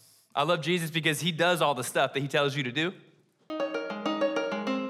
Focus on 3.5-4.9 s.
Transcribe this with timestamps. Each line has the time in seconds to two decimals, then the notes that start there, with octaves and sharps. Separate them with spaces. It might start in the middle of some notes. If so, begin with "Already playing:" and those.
Already playing: D#4
3.60 C#5
3.74 A#4
3.90 G#3
4.06 D#4
4.21 C#5
4.36 A#4
4.52 G#3
4.67 C4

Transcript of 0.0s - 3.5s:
I love Jesus because he does all the stuff that he tells you to do.